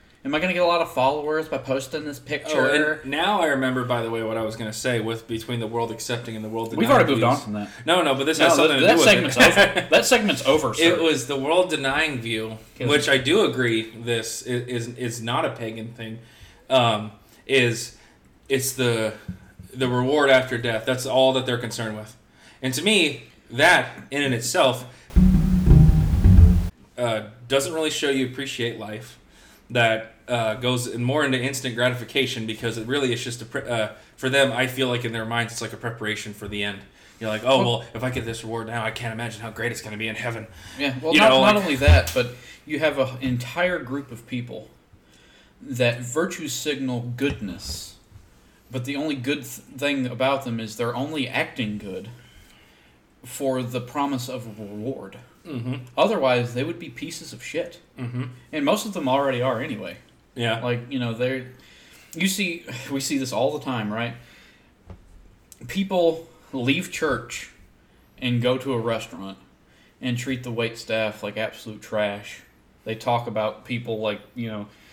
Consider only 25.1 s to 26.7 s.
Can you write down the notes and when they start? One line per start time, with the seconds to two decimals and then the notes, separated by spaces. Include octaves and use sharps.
25.16 F#3
25.34 F#3
25.52 F3
25.66 C#3
25.70 D#3
25.88 D#3
26.00 G#2
26.13 F#2
26.24 F#2
26.37 F2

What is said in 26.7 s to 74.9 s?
uh, doesn't really show you appreciate life. That uh, goes more into instant gratification because it really is just a pre- uh, for them. I feel like in their minds, it's like a preparation for the end. You're like, oh well, if I get this reward now, I can't imagine how great it's going to be in heaven. Yeah, well, You not, know, not like- only that, but you have an entire group of people that virtue signal goodness, but the only good th- thing about them is they're only acting good for the promise of reward. Mm-hmm. Otherwise, they would be pieces of shit, Mm-hmm. and most of them already are anyway. Yeah. Like you know, they're you see we see this all the time, right? People leave church and go to a restaurant and treat the wait staff like absolute trash. They talk about people like you know,